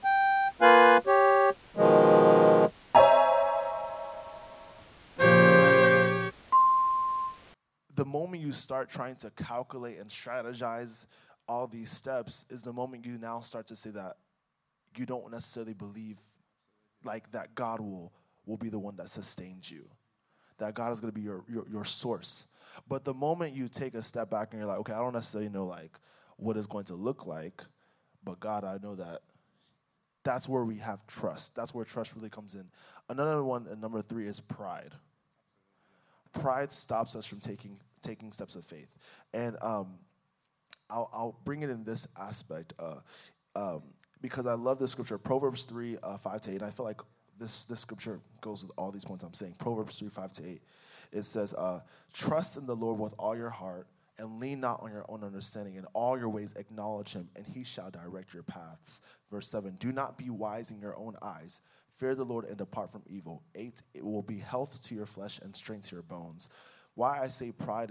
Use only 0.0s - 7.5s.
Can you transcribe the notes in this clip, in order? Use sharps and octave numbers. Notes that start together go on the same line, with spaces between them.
G5
A#3 F4 B4 F5 G#5 F#6
G4 C#5
B2 D#3 F3 G#3
C5 C#5 D#5 E5 G#5 A#5
A#2 C#3 F3 G4 C5 C#5
C6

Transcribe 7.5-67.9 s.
the moment you start trying to calculate and strategize all these steps is the moment you now start to say that you don't necessarily believe like that God will will be the one that sustains you. That God is going to be your, your, your source. But the moment you take a step back and you're like, okay, I don't necessarily know like what it's going to look like, but God, I know that that's where we have trust. That's where trust really comes in. Another one, and number three, is pride. Pride stops us from taking taking steps of faith, and um, I'll, I'll bring it in this aspect uh, um, because I love the scripture, Proverbs three uh, five to eight. And I feel like this, this scripture goes with all these points I'm saying. Proverbs 3 5 to 8. It says, uh, Trust in the Lord with all your heart and lean not on your own understanding. In all your ways acknowledge him, and he shall direct your paths. Verse 7 Do not be wise in your own eyes. Fear the Lord and depart from evil. 8 It will be health to your flesh and strength to your bones. Why I say pride